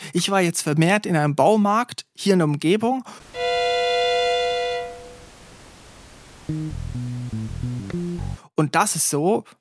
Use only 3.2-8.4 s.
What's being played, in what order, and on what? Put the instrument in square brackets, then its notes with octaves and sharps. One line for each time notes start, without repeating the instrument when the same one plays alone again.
[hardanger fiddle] B4 F5
[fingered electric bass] D#3
E1
B2
A2
E1
B2
G2
F3
F#1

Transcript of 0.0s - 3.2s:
Ich war jetzt vermehrt in einem Baumarkt hier in der Umgebung